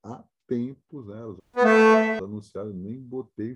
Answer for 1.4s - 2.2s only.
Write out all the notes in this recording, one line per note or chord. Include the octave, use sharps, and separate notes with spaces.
B3
A3 E5 F5